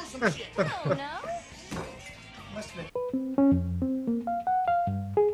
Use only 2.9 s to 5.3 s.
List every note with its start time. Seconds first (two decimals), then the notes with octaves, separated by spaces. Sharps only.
2.96 B4
3.14 C4
3.38 C#4
3.52 F2
3.82 C4
4.07 A#3
4.27 F5
4.47 F#5
4.68 F5
4.87 G2
5.17 G#4